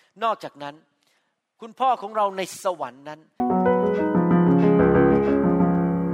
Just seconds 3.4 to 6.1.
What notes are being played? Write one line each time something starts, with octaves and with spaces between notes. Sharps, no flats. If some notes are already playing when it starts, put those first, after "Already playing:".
Already playing: B3 F#4
F#3
B4
G#3
D#4
F3
F3
C#3
G#3
C#2
C#2
G#3
C#4
F3
F3